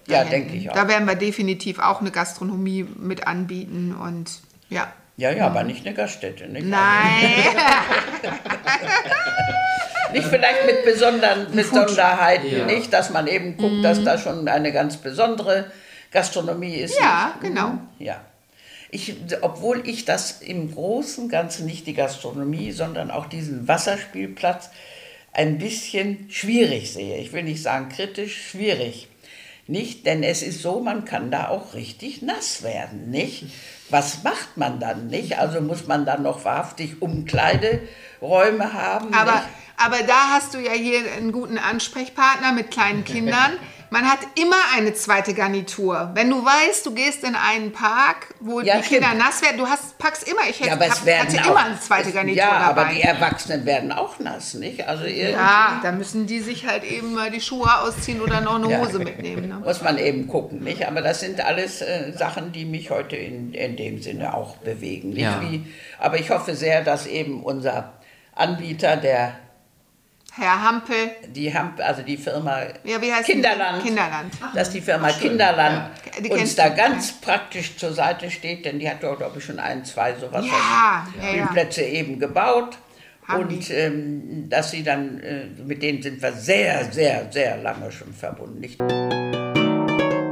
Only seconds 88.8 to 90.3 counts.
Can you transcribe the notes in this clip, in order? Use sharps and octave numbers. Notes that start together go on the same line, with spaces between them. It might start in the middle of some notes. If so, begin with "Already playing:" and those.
Already playing: B2 F#3
A5
G#5
D5
D#3 F#3 A3 D5
D5
C#5
C5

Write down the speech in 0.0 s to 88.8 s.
Ja, denke ich auch. Da werden wir definitiv auch eine Gastronomie mit anbieten und ja. Ja, ja, aber nicht eine Gaststätte. Nicht? Nein. nicht vielleicht mit besonderen Besonderheiten, ja. nicht, dass man eben guckt, dass mhm. da schon eine ganz besondere Gastronomie ist. Ja, nicht? genau. Ja. Ich, obwohl ich das im Großen und Ganzen nicht die Gastronomie, sondern auch diesen Wasserspielplatz ein bisschen schwierig sehe. Ich will nicht sagen kritisch, schwierig. Nicht, denn es ist so, man kann da auch richtig nass werden, nicht? Was macht man dann, nicht? Also muss man dann noch wahrhaftig Umkleideräume haben. Aber, aber da hast du ja hier einen guten Ansprechpartner mit kleinen Kindern. Man hat immer eine zweite Garnitur. Wenn du weißt, du gehst in einen Park, wo ja, die stimmt. Kinder nass werden, du hast, packst immer, ich hätte, ja, aber es werden hatte auch, immer eine zweite Garnitur ja, dabei. Ja, aber die Erwachsenen werden auch nass, nicht? Also ja, da müssen die sich halt eben mal die Schuhe ausziehen oder noch eine Hose ja. mitnehmen. Ne? Muss man eben gucken, nicht? Aber das sind alles äh, Sachen, die mich heute in, in dem Sinne auch bewegen. Nicht? Ja. Wie, aber ich hoffe sehr, dass eben unser Anbieter, der Herr Hampel. Die Hampel, also die Firma ja, wie heißt Kinderland. Die? Kinderland. Dass die Firma Ach, Kinderland ja. uns da ganz praktisch zur Seite steht, denn die hat dort, glaube ich, schon ein, zwei sowas ja, Spielplätze ja, eben gebaut. Haben und ähm, dass sie dann, äh, mit denen sind wir sehr, sehr, sehr lange schon verbunden. Nicht?